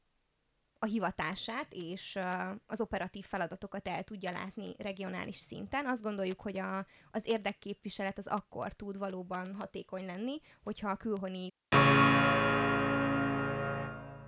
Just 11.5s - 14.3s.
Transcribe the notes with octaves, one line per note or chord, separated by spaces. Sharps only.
A1 C#3 C#6